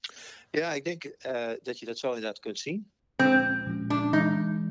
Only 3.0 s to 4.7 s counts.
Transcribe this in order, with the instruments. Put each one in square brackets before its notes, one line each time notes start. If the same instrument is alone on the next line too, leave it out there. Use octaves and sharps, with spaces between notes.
[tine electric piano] A#2 F3 G#3 C#4 F4 [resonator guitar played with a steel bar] C4
[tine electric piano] A#2 F3 G#3 C#4 F4
[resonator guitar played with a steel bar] D4
[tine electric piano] E3 G#3 [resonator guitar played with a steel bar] D#4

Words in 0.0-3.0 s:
Ja, ik denk dat je dat zo inderdaad kunt zien.